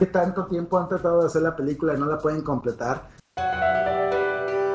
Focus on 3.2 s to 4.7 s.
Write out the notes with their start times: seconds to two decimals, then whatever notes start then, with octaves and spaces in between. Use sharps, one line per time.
3.37 F#3 F#5
3.53 F#5
3.62 E5
3.75 G4
3.86 D5
4.11 G3 B4
4.48 G4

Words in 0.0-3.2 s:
que tanto tiempo han tratado de hacer la película y no la pueden completar.